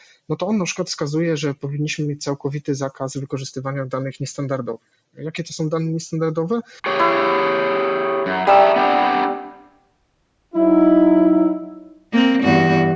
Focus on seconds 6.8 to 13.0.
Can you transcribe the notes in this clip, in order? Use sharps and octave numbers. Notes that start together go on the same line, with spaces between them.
G4 G#4 C#5
E4
F#2
G3 G#4 E5 A5 A#5 E6
B3 C4 D4
F#3 D#4 E4
A#3 C4
E2 G2 F#4